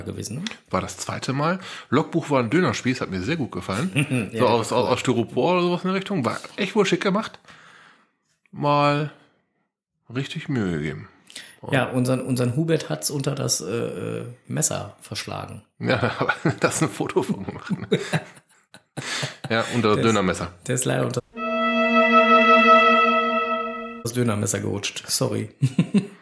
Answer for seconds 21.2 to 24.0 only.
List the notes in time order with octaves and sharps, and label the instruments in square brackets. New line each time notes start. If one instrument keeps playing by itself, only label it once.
[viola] A#3 E5